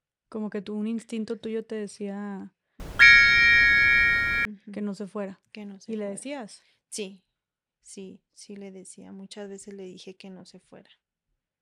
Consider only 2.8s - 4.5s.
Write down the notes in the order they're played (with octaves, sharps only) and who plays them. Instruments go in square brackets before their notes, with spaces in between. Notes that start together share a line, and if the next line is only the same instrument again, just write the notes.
[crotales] F6 G#6 A#6 C#7 D7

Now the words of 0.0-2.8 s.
Como que tu, un instinto tuyo te decía